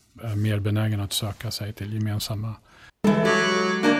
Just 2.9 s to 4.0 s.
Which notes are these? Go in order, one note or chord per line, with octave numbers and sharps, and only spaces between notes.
E3 G#3 A4
F#3 G4
A#3 D4 D5 A5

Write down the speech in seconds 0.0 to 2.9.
är mer benägen att söka sig till gemensamma